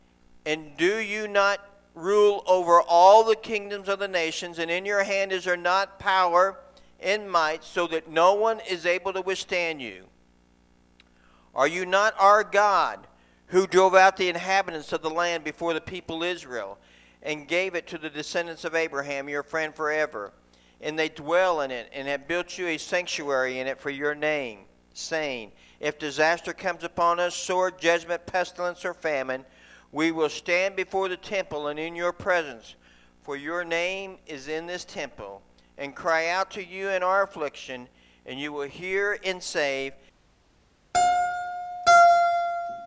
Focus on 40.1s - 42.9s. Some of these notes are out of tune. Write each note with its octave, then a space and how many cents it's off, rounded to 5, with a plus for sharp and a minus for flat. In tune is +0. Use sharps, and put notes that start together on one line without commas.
F5 +35
F5 -20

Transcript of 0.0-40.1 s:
And do you not rule over all the kingdoms of the nations? And in your hand is there not power and might, so that no one is able to withstand you? Are you not our God, who drove out the inhabitants of the land before the people Israel, and gave it to the descendants of Abraham, your friend forever? And they dwell in it, and have built you a sanctuary in it for your name saying, If disaster comes upon us, sword, judgment, pestilence, or famine, we will stand before the temple and in your presence, for your name is in this temple, and cry out to you in our affliction, and you will hear and save.